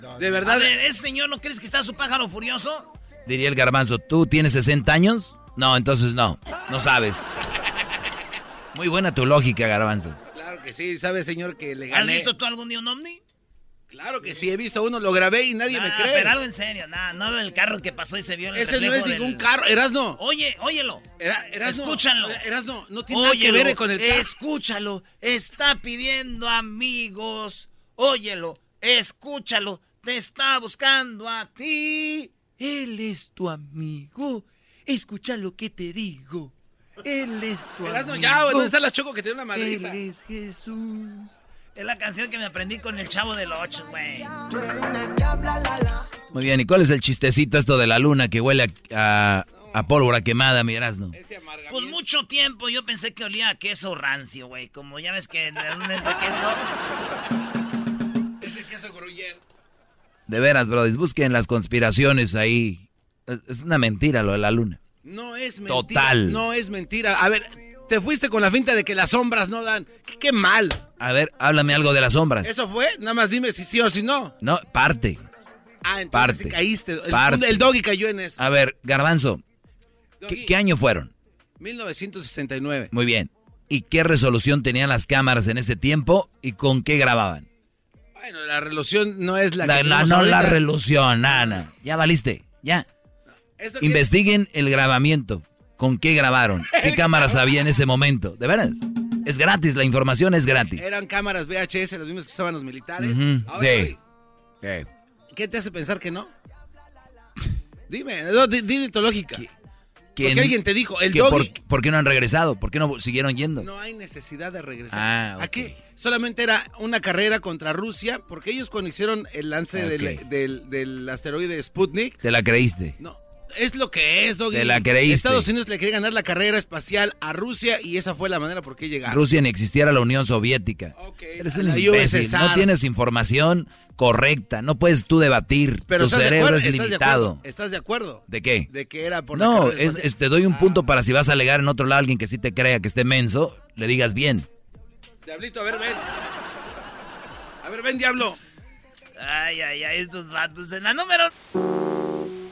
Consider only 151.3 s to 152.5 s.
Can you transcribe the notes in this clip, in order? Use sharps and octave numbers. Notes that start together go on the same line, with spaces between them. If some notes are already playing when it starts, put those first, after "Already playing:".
D#2 F#3